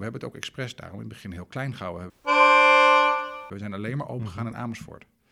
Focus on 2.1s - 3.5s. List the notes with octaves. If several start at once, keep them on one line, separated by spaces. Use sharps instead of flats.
D4 C5